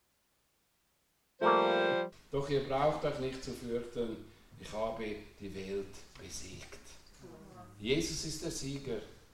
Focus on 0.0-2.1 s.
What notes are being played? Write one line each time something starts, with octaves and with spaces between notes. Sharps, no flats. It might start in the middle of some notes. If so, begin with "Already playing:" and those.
F3 G3 A3 A#3 C5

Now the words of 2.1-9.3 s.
doch ihr braucht euch nicht zu fürchten. Ich habe die Welt besiegt. Jesus ist der Sieger.